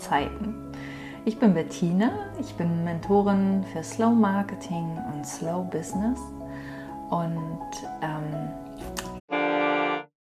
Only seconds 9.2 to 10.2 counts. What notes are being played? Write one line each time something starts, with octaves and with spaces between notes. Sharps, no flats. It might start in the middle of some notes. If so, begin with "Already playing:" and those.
D3 F3 A#3 D4 G4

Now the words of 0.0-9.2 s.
Zeiten. Ich bin Bettina, ich bin Mentorin für Slow Marketing und Slow Business und ähm,